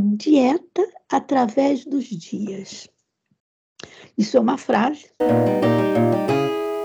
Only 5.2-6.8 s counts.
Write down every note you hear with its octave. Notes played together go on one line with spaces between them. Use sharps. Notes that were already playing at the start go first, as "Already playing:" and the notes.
Already playing: B3 D#4
A#2
G3
A#2 D#4 G4
G3
A#2
G3
C#3 E4 G#4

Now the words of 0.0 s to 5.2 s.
dieta através dos dias. Isso é uma frase